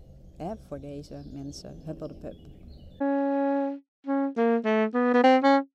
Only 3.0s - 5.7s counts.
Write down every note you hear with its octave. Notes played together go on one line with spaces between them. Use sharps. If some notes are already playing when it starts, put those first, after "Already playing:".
Already playing: C#4
C#4
A#3
A3
B3
B3
C4
C#4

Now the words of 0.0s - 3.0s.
hè, voor deze mensen, huppel de pup,